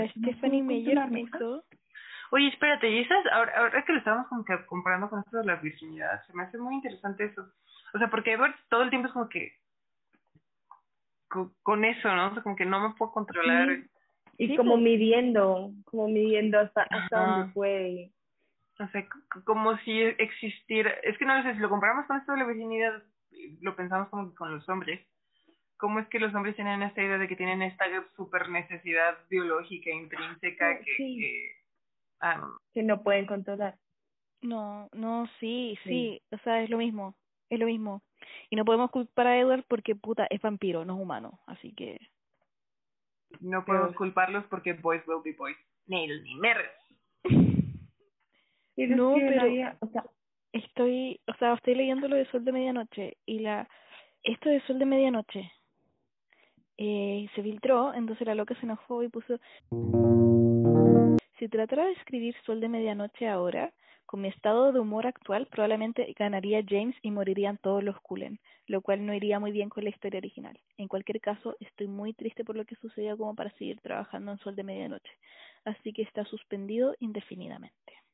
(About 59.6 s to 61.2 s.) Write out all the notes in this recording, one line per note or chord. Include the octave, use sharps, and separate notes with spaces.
A#2
G2
A#2
A#2
A#2 D#3
D#3 G3
F3 A#3
A#3 D#4